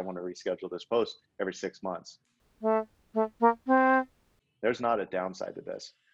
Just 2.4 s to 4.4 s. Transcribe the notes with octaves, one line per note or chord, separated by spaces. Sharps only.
A3
A3
A#3
C4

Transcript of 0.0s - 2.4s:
want to reschedule this post every six months.